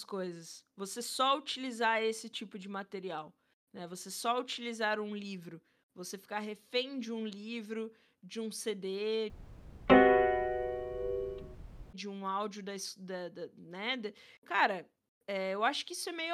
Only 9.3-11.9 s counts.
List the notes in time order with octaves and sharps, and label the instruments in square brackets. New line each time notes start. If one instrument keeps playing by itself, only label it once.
[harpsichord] C4 [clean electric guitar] F#4 D#5 F#5 [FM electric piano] G4 B4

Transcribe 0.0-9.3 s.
coisas. Você só utilizar esse tipo de material, né? Você só utilizar um livro, você ficar refém de um livro, de um CD,